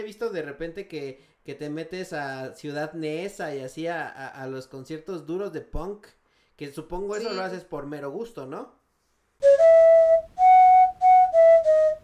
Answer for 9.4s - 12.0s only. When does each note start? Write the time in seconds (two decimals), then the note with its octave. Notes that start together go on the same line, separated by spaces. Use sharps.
9.43 C#5
9.59 E5
10.39 F#5
11.02 F#5
11.33 E5
11.65 D#5